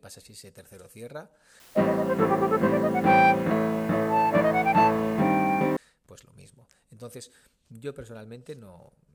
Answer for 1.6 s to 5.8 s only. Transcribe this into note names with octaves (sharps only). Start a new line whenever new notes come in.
A1 A2 G3 C4 D#5
D#5
D#5
C5
A1 A2 G3 C4 A4
G4
G4
A4
A1 A2 G3 C4 C5
D5
D#5
F#5
A1 A2 G3 C4 G5
A1 A2 A3
A1 A2 A3
A5
A1 A2 A3 D5
D#5
F#5
G5
A1 A2 A3 A5
G2 D#3 G3 C4 G5
D#3 G3 C4